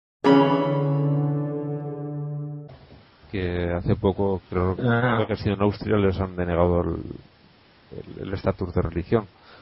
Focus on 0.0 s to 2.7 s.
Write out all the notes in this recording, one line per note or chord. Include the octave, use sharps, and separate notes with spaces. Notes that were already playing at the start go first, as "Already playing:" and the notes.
D3 E3 C#4 G#4 B5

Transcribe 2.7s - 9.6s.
que hace poco, creo, ah. que ha sido en Austria, les han denegado el estatus de religión.